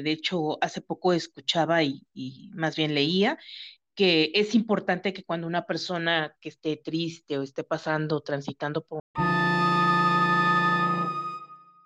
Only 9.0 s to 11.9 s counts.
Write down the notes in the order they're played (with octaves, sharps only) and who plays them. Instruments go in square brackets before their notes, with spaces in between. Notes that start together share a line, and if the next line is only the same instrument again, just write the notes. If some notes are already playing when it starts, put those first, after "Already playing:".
[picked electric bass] D3 F3 [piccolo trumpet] A5 [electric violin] D#6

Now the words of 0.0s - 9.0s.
De hecho, hace poco escuchaba y más bien leía que es importante que cuando una persona que esté triste o esté pasando, transitando por